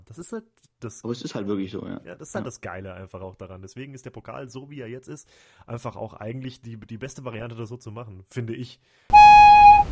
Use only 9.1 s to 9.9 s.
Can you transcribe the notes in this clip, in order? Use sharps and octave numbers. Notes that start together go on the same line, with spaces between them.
G#5